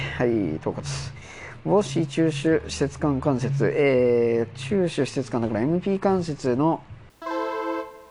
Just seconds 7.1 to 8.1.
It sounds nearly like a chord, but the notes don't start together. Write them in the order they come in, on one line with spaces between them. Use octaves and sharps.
E4 C5 A4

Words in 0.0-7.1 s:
はい、頭骨。母子中手施設間関節、えー、中手施設間だから MP 関節の